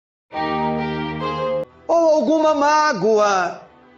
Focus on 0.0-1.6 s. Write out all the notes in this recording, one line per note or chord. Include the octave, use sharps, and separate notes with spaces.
D#2 D#3 A#3 D#4 G4
G4 A#4
G#4 C5